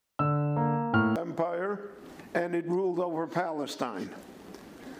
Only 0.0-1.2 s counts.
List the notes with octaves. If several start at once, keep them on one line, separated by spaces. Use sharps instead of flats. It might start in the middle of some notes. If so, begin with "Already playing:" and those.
D3 E6
A#3
A2 F6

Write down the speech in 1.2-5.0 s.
empire, and it ruled over Palestine.